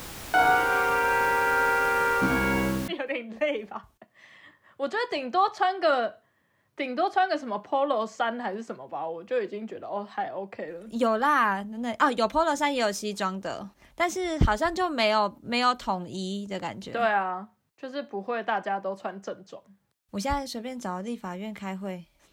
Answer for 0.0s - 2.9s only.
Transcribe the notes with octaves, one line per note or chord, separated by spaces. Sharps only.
C4 C#4 G4 A#4 F#5
C2 E4 F#4 C#5